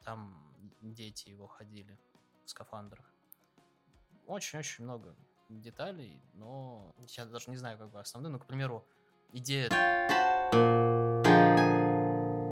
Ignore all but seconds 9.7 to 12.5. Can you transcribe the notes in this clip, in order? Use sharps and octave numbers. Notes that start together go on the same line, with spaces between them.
F4 C#5 G5
F#4 C5 A5 B5
A#2
D3 F3 D#4 F4 G#4 G5
G#5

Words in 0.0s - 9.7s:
там дети его ходили в скафандрах. Очень-очень много деталей, но я даже не знаю, как бы основные. Ну, к примеру, идея